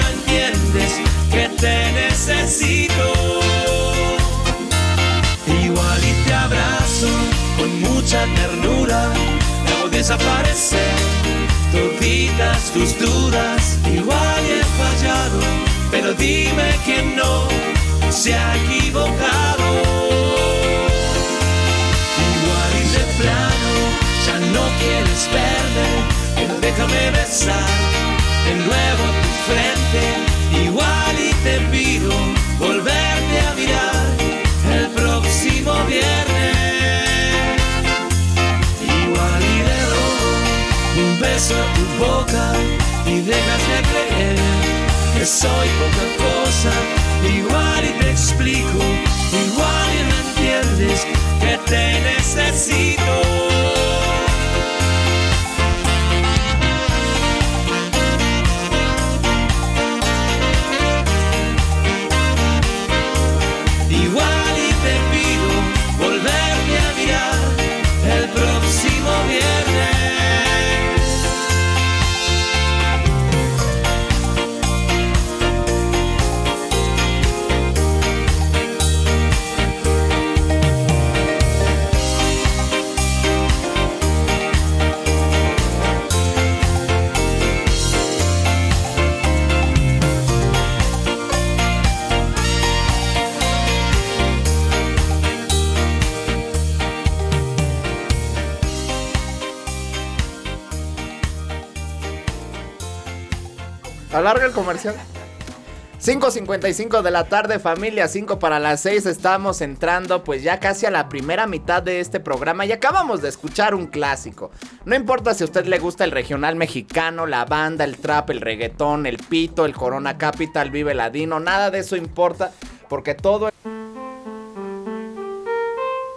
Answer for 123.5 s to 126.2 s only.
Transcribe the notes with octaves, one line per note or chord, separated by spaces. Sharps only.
A3
C4
A3
G3
A3
G4
A#4
C5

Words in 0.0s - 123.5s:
entiendes que te necesito. Igual y te abrazo con mucha ternura, luego desaparecer toditas tus dudas. Igual y he fallado, pero dime que no se ha equivocado. De nuevo tu frente. Igual y te pido volverte a mirar el próximo viernes. Igual y de robo un beso en tu boca y dejas de creer que soy poca cosa. Igual y te explico, igual y me entiendes que te necesito. Alarga el comercial. 5.55 de la tarde familia, 5 para las 6 estamos entrando pues ya casi a la primera mitad de este programa y acabamos de escuchar un clásico. No importa si a usted le gusta el regional mexicano, la banda, el trap, el reggaetón, el pito, el Corona Capital, Vive Ladino, nada de eso importa porque todo